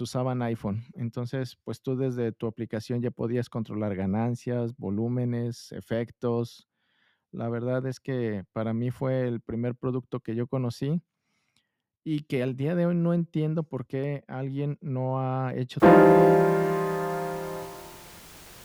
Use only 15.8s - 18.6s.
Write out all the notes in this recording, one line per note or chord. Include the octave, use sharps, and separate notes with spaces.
E3 F3 G3 D#4 F4